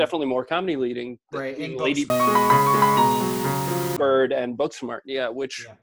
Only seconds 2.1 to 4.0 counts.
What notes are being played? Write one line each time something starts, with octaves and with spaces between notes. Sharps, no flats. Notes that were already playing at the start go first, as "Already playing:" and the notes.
Already playing: B2 D#5
C#6
G#3
B5
C#3 B5
C#6
G#3
B5
B2 A#5
F#3
C#3
F3